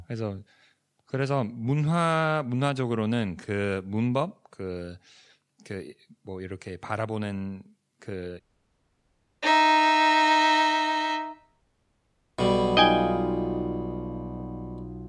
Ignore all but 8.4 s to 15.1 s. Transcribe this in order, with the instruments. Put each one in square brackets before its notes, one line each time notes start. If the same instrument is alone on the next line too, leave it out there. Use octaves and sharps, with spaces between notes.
[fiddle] D#4 E5
[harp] B1 [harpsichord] B2 G3
[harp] D#4 F4 [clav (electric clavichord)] D#5 G5 G#5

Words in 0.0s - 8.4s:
그래서 그래서 문화 문화적으로는 그 문법 그그뭐 이렇게 바라보는 그